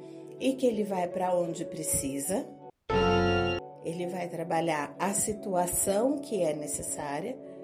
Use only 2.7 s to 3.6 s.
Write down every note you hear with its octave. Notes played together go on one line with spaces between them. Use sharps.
F#1 C3 F3 F#3 B3 C#4 A4 F6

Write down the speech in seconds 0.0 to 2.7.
e que ele vai para onde precisa,